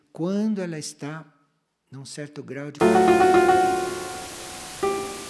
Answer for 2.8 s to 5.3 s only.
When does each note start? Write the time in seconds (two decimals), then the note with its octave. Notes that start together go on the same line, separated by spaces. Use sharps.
2.81 A2 F#3 A3 F4
2.95 F#4
3.08 F4
3.20 F#4
3.34 F4
3.48 F#4
4.83 G4